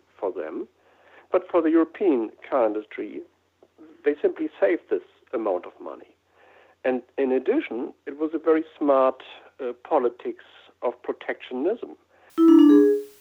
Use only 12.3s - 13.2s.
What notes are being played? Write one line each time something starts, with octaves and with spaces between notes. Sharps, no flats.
E4
D4
D4
G#4